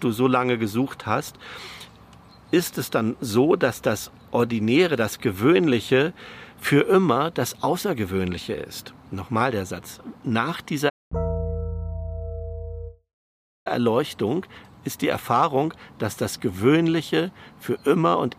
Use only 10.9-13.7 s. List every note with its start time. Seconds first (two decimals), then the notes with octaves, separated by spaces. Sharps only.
11.11 G#1 E2 A#4 E5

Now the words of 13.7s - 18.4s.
Erleuchtung ist die Erfahrung, dass das Gewöhnliche für immer und